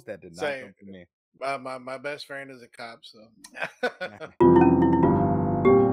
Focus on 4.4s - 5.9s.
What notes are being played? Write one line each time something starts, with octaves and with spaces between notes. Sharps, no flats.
F2 C3 E3 G3 C4 F4
E4
C#4
E4
E4
G1 G2 F3 F4
A#2 G3 C4 G4